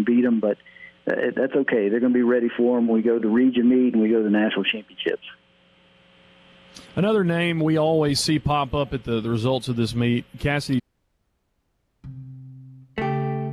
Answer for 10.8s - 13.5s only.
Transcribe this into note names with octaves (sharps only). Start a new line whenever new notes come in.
C3
C#3 A3 G4